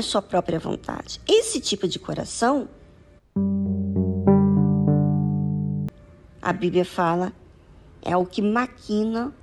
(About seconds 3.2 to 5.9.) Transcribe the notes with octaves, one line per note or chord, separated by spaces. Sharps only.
F#2 G3
F#2
F#2
D3 G3
D3
D3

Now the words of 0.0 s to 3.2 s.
a sua própria vontade. Esse tipo de coração,